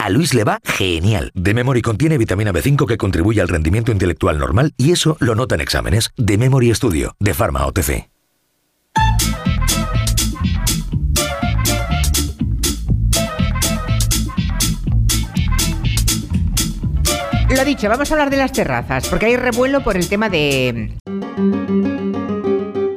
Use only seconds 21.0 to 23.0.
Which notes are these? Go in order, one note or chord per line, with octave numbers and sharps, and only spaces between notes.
G3
A#3 C#4
G3
A#3 C#4
G3
A#3 C#4
G3
A#3 C#4
G#3
C#4 G4
G#3
C#4 G4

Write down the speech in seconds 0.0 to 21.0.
A Luis le va genial. The Memory contiene vitamina B5 que contribuye al rendimiento intelectual normal y eso lo nota en exámenes. The Memory Studio, de Pharma OTC. Lo dicho, vamos a hablar de las terrazas, porque hay revuelo por el tema de,